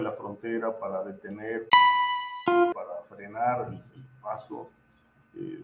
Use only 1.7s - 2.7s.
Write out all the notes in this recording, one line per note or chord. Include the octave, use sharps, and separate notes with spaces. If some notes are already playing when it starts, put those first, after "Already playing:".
B5
F4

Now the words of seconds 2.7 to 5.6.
para frenar el paso eh,